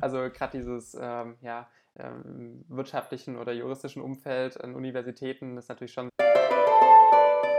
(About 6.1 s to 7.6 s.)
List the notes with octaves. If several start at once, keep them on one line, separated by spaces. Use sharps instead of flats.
D5 F5
C5 E5
B4 D5
A4 C5
A4 C5
B4 D5
D5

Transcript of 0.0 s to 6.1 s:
Also gerade dieses ähm, ja, ähm, wirtschaftlichen oder juristischen Umfeld an Universitäten ist natürlich schon